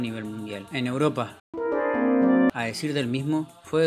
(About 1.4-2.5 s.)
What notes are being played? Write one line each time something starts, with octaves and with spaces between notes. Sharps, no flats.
E4 A#4
D4 G#4 C5 D5
A#3 C4
F#3 C4 D5